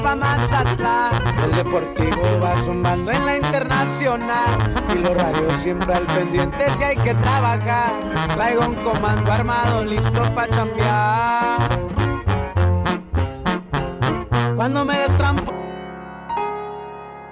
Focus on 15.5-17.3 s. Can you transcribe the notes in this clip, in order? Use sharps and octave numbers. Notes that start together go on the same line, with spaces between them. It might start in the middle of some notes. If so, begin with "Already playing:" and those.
Already playing: C#2 C#3 F3 F#4 F#5
A#5
G#4 G#5